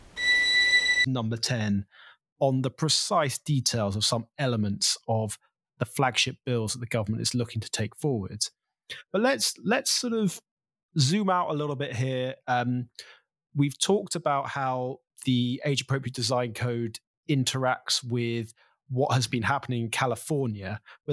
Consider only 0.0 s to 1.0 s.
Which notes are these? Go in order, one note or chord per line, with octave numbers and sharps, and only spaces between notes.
B6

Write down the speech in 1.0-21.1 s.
number 10 on the precise details of some elements of the flagship bills that the government is looking to take forward. But let's let's sort of zoom out a little bit here. Um, we've talked about how the age appropriate design code interacts with what has been happening in California, but